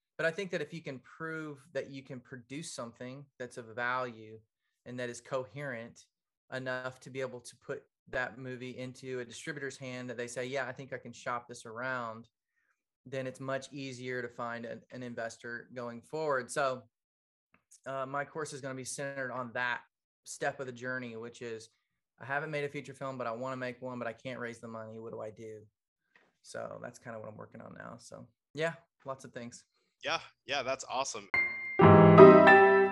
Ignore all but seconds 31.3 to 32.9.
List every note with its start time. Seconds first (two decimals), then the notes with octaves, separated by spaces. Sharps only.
31.34 C7
31.79 G#2 E3 G4
32.18 G3 C4 D#4 E5 D#6
32.47 G5 A6 E7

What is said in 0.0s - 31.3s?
but I think that if you can prove that you can produce something that's of value and that is coherent enough to be able to put that movie into a distributor's hand that they say, yeah, I think I can shop this around, then it's much easier to find an, an investor going forward. So uh, my course is going to be centered on that step of the journey, which is I haven't made a feature film, but I want to make one, but I can't raise the money. What do I do? So that's kind of what I'm working on now. So yeah, lots of things. Yeah, yeah, that's awesome.